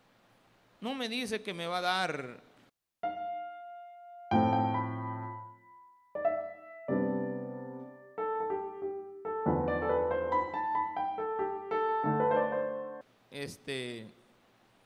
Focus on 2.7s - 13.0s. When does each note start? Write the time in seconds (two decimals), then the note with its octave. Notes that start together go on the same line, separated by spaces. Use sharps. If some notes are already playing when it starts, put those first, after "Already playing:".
3.03 F5
4.31 A2 F3 A3 C4 G5
4.53 G5
4.74 B5
6.15 D5
6.25 E5
6.88 C3 G3 B3 D4 D5
8.18 A4
8.40 A4
8.50 G4
8.82 G4
9.25 A4
9.46 E2 D3 F3 B4
9.68 D5
9.82 A4
9.89 B4
10.11 C5
10.32 B5
10.54 A5
10.75 B5
10.97 G5
11.18 A4
11.39 G4
11.71 A4
12.03 D3 A3 D4 A4
12.20 B4
12.31 C5
12.36 D5
12.52 C5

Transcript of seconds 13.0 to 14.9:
este